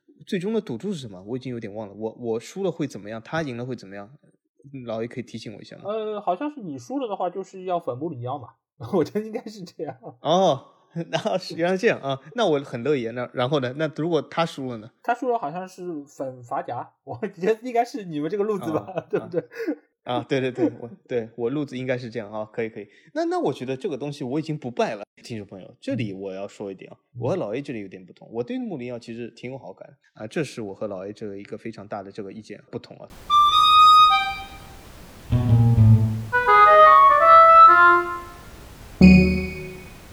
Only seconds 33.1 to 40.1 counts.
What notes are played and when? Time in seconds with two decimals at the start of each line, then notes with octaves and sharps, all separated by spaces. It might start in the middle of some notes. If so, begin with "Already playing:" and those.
33.30 D6
33.51 D#6
34.10 G5
35.32 B2
35.49 A#2
35.77 A2
36.33 B4
36.48 G#4
36.67 D#5
36.86 C#6
37.10 D5
37.21 E5
37.47 E6
37.69 F4
39.00 D#2 F#3 C#7 D#7